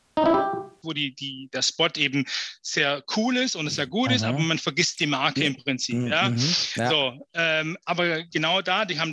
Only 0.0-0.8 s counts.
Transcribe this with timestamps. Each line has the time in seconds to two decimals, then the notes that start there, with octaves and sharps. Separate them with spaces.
0.17 D#4
0.26 E4
0.34 G4